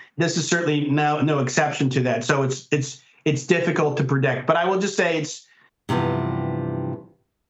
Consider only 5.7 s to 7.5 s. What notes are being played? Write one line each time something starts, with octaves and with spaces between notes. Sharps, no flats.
G2 C3 E3 F3 B3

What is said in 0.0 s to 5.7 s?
This is certainly no no exception to that. So it's it's it's difficult to predict. But I will just say it's